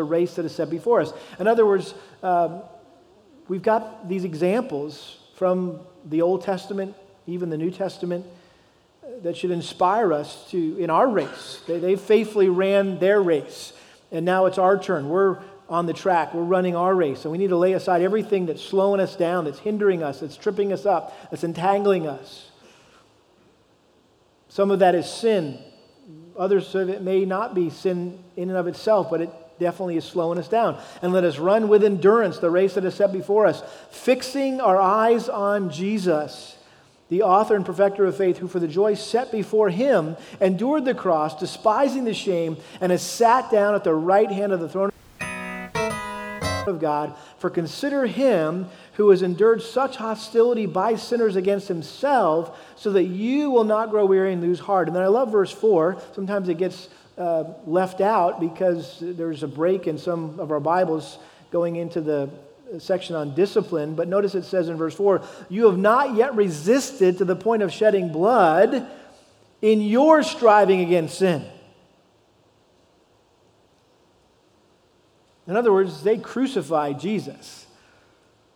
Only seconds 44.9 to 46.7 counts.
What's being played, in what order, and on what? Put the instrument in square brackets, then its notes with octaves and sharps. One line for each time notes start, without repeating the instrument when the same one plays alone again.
[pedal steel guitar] F#3 B3 D#5 [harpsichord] D#6
[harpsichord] A3 [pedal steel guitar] A#4 E5
[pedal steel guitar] G#3 B4 [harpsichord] D#5
[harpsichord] F#2 D#5 E5 [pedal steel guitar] C5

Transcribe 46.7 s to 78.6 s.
of God. For consider him who has endured such hostility by sinners against himself, so that you will not grow weary and lose heart. And then I love verse 4. Sometimes it gets uh, left out because there's a break in some of our Bibles going into the section on discipline. But notice it says in verse 4 You have not yet resisted to the point of shedding blood in your striving against sin. In other words, they crucified Jesus.